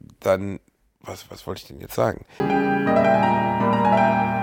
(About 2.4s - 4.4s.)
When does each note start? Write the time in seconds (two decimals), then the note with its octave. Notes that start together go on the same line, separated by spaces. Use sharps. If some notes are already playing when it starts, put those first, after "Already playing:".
Already playing: C#3 E3 G3 G4 G#4
2.50 G5
2.86 A#2 G3 D#5
2.96 E5
3.04 G5
3.14 G#5
3.23 A#5
3.60 A#2 G3 B5
3.73 A#5
3.85 G#5
3.92 E5
3.97 G5